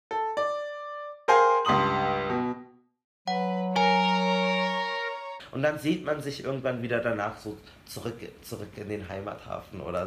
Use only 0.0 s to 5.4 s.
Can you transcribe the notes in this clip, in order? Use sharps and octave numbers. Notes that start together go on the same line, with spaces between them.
A4
D5
G#4 A#4 C5 F5 G5 G#5
C#2 G2 C6 D#6 F#7
B2
F#3 B4 F#5
A#4 C#5 G#5 A#5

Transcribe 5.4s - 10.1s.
Und dann sieht man sich irgendwann wieder danach so zurück, zurück in den Heimathafen oder